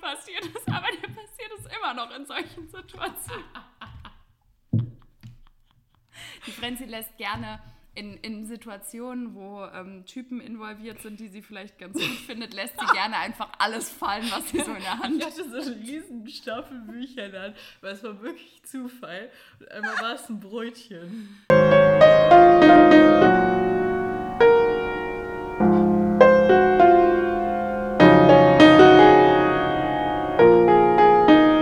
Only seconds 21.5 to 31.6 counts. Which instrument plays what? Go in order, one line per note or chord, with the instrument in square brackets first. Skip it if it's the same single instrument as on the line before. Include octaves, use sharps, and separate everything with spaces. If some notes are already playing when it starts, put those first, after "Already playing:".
Already playing: [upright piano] G#2 D#3 F#3 C5 C#5
C#5
D#5
F4
D#4
F4
D#4
D#4
A#2 F#3 F#4
A#4
G#2 F3
C5
F#4
F4
F2 C#3 F#3 D#4
C#4
D#4
F#4
G#4
A#2 F3 A#4
G#4
G#4
D#4